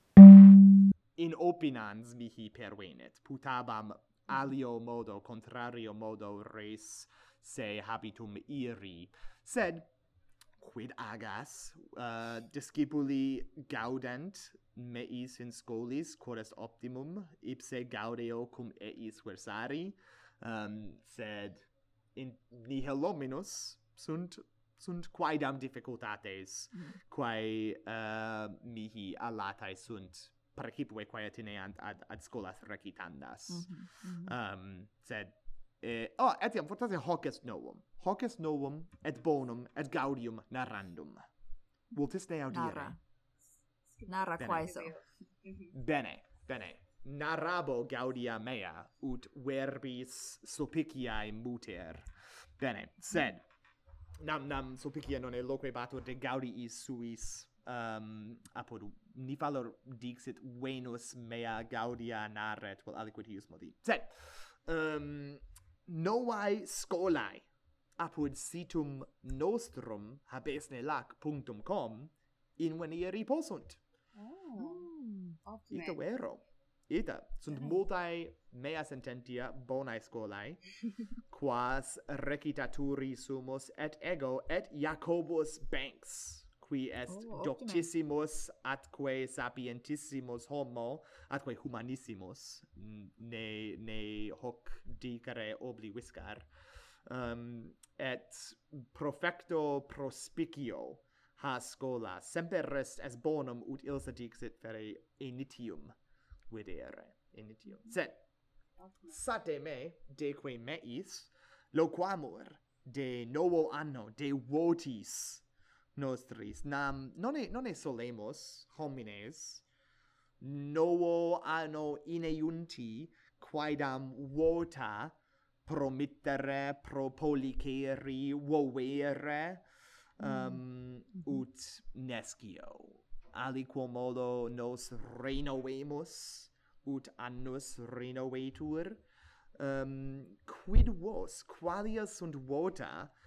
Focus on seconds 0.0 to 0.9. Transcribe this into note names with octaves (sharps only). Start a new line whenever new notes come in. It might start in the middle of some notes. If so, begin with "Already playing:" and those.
G3